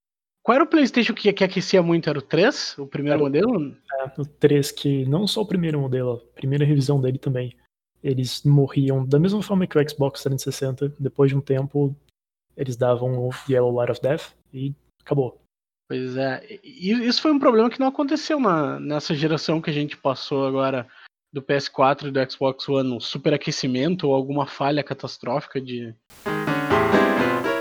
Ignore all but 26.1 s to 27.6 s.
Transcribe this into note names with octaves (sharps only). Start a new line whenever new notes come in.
D#3 G#3
D3 C#4
E2 A2 G4 G#4 E5 C6
G3 G#3 B3 C4 D4 E4
G#1 B2 C4 F4 B4
E4 A#4 C#5